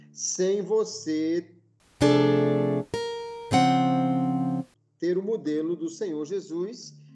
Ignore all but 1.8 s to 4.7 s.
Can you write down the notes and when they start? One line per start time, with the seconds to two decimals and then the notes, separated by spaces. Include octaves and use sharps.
2.01 C3 F3 A3 D4 G#4 A4
2.94 A#4
3.51 C#3 F3 C4 F#5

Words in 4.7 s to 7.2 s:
ter o modelo do Senhor Jesus